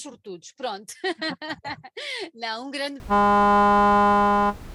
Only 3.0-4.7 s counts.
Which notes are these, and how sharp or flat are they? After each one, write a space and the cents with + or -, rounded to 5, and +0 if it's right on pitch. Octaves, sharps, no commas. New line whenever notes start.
G#3 -30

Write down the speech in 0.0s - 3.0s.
sortudos, pronto. Não, um grande